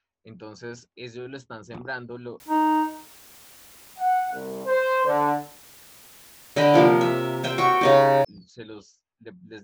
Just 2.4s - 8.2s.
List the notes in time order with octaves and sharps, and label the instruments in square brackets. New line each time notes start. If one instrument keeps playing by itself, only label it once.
[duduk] D#4
[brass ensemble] F#5
C2
C5
D3
[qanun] D3 D#5 G5 B5
C3 F3 A#3
E5
C5 E5 G5
F#4 G5 C#6
C#3 D#4 G4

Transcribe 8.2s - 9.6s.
se los, les